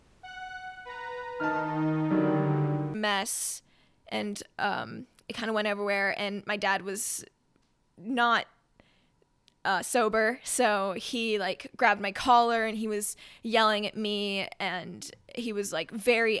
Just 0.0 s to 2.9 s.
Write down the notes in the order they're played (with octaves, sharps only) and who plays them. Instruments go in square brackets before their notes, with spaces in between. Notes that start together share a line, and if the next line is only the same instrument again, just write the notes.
[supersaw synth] F#5 F#6
B4 A#5
[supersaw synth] D#3 D#4 [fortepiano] A5 F6
[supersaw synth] D3 [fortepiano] D#3 F#3 G3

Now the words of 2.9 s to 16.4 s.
mess and um, it kind of went everywhere and my dad was not uh, sober so he like grabbed my collar and he was yelling at me and he was like very